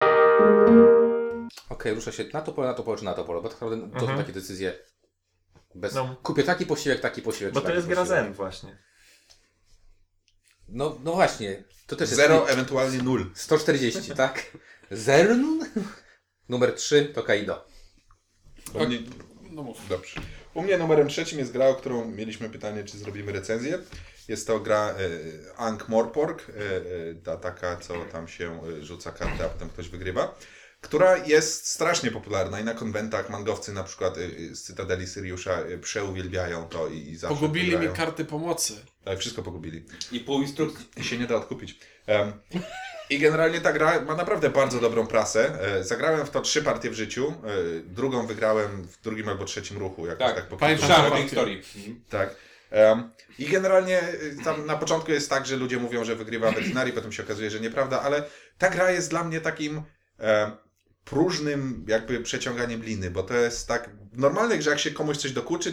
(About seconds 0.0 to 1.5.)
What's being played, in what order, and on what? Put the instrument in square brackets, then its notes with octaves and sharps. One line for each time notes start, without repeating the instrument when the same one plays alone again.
[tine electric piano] G4 A#4 D#5
[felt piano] G#3
A#3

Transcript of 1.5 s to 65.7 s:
okej, rusza się na to pole, na to pole, czy na to pole, bo tak naprawdę to są takie decyzje bez, No. kupię taki posiłek, taki posiłek, Bo to jest gra zen właśnie. No, no właśnie, to też jest Zero, ewentualnie nul. 140, tak? Zern? Numer 3 to Kaido. Bo mnie... no mów. Dobrze. U mnie numerem trzecim jest gra, o którą mieliśmy pytanie, czy zrobimy recenzję. Jest to gra e, Ankh Morpork, e, e, ta taka, co tam się e, rzuca kartę, a potem ktoś wygrywa, która jest strasznie popularna i na konwentach mangowcy na przykład e, z Cytadeli Syriusza e, przeuwielbiają to i, i zawsze Pogubili mi karty pomocy. Tak, wszystko pogubili. I pół instrukcji. I się nie da odkupić. Em, I generalnie ta gra ma naprawdę bardzo dobrą prasę. E, Zagrałem w to trzy partie w życiu. E, Drugą wygrałem w drugim albo trzecim ruchu. Jakoś tak, Tak, po o tej historii. tak. Em, I generalnie y, tam na początku jest tak, że ludzie mówią, że wygrywa weterynarii, potem się okazuje, że nieprawda, ale ta gra jest dla mnie takim próżnym jakby przeciąganiem liny, bo to jest tak normalne, że jak się komuś coś dokuczy,